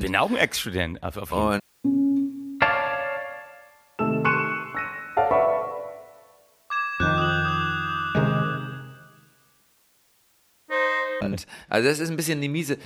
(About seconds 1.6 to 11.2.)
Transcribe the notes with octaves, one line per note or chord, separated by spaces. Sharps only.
C#4
C#5 D5 F5 A5
C3 D#3 A3 A4 E6 E7
C6 C#6 F#6 C#7 D#7 E7
E6 A#6 D#7
A4 C#5 D5 F5 F#5 A5
B4 D5 E5 B5 C#6
D6 G#6 E7
F2 D#3 F#6 G6
D#6 F#7
D#6 G6
C3 D#3 G#3
D#4 C5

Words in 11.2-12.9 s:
Und also das ist ein bisschen die miese.